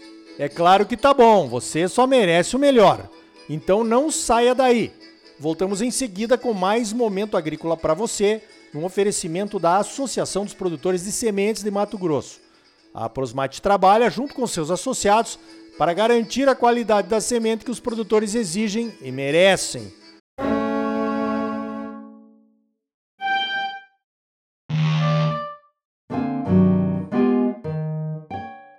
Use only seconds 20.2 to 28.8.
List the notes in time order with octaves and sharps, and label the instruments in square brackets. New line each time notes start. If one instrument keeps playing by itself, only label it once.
[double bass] A3 C#4
[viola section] G5
[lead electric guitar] D#2
[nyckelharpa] D5
[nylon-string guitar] D3 A#3 C4 E5 F5 G#5
G2 C3 D#3 E3 F#3 G3
G#3 B3 F4 G4 D#5 G#5
D#3
C#5 G5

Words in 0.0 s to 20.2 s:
É claro que tá bom, você só merece o melhor. Então não saia daí. Voltamos em seguida com mais momento agrícola para você, um oferecimento da Associação dos Produtores de Sementes de Mato Grosso. A Prosmate trabalha junto com seus associados para garantir a qualidade da semente que os produtores exigem e merecem.